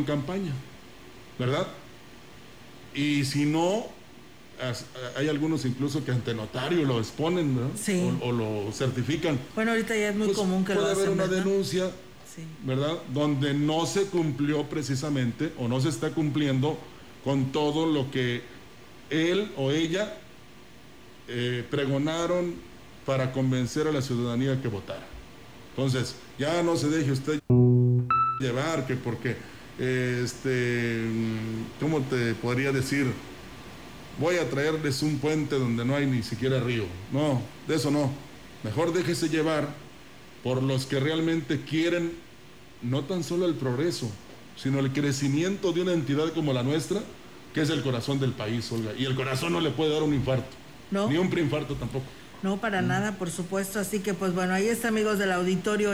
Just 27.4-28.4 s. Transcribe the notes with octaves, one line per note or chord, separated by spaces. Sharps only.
B2
E6